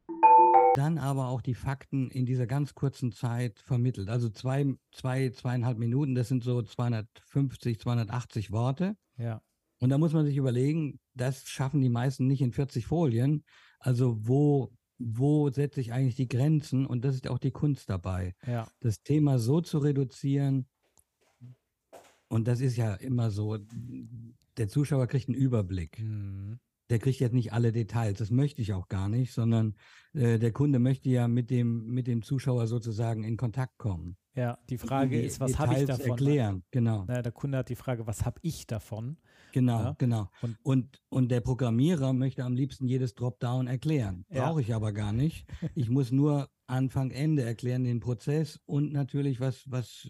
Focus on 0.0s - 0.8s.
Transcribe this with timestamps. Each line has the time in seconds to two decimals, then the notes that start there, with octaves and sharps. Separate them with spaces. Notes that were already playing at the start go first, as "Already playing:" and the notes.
0.09 E4
0.23 B4 A5
0.38 F4
0.54 B4 G5